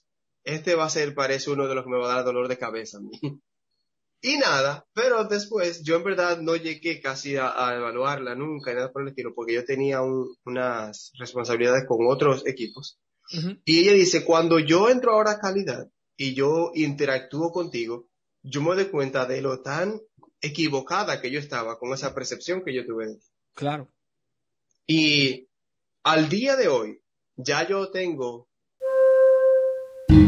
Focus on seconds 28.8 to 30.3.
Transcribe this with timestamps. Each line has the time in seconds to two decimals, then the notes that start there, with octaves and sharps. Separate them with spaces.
28.81 C5
30.09 D2 G2 E3 D#4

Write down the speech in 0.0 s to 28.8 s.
este va a ser, parece uno de los que me va a dar dolor de cabeza a mí. Y nada, pero después yo en verdad no llegué casi a, evaluarla nunca, nada por el estilo, porque yo tenía unas responsabilidades con otros equipos. Y ella dice, cuando yo entro ahora a calidad y yo interactúo contigo, yo me doy cuenta de lo tan equivocada que yo estaba con esa percepción que yo tuve. Claro. Y al día de hoy, ya yo tengo